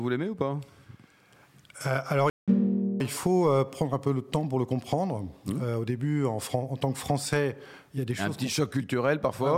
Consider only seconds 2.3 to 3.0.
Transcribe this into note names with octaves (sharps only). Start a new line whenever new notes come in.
G3 A#3